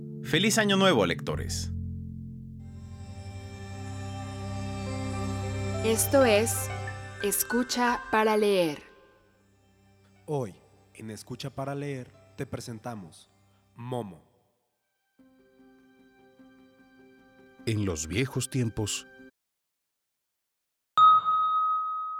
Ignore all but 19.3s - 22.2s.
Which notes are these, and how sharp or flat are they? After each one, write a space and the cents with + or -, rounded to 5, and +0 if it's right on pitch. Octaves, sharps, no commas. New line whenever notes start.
D#6 +25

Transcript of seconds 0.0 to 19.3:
¡Feliz Año Nuevo, lectores! Esto es Escucha para leer. Hoy, en Escucha para leer, te presentamos Momo. En los viejos tiempos,